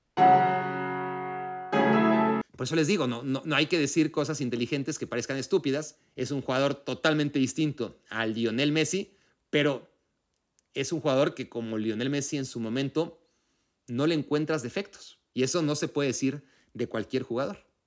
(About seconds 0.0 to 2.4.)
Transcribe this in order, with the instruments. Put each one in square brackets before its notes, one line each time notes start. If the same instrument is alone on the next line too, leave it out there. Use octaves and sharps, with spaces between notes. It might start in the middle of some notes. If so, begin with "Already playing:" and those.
[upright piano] C#3 F#3 C#4 F#4 F#5
C#3 F#3 A3 C#4 G#4 G#5
E4 E5
A4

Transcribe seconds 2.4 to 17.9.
Por eso les digo, no, no, no, hay que decir cosas inteligentes que parezcan estúpidas. Es un jugador totalmente distinto al Lionel Messi, pero es un jugador que como Lionel Messi en su momento no le encuentras defectos. Y eso no se puede decir de cualquier jugador.